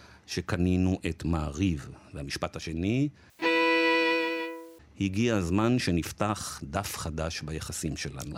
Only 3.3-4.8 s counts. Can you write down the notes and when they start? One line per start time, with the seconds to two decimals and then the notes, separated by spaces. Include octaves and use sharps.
3.41 E4 B4